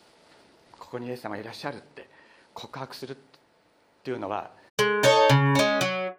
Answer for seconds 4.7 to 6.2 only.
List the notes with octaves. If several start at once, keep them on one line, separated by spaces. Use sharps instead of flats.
G#3
D#4 A4 C#5
C#3
G#3 C#4
F#3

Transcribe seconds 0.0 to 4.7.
ここにイエス様いらっしゃるって告白するっていうのは